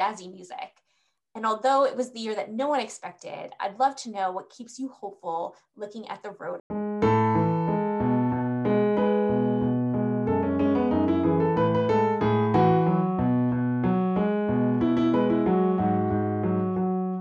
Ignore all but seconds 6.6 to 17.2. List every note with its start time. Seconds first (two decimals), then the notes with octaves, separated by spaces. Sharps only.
6.70 G#3
7.02 A2 A4
7.35 E3
7.67 G#3
8.00 B2
8.32 B2
8.65 G#3
8.97 G#3 B4
9.29 B2
9.61 B2
9.94 G#3
10.27 F#2 A4
10.43 C#4
10.59 G#3 C#4
10.75 B3
10.91 F#2 D#4
11.08 E4
11.23 E3 G#4
11.40 A4
11.56 A2 B4
11.75 B4
11.89 G#3 A4
12.21 A2 G#4
12.54 E3 F#4
12.86 F#3
13.19 B2
13.52 B2
13.84 F#3
14.16 G#3
14.49 B2
14.80 B2 E4
14.97 E4
15.13 G#3 B4
15.30 E4
15.46 F#3 F#4
15.78 G#2 F#4
16.10 G#2
16.43 F#3
16.76 F#3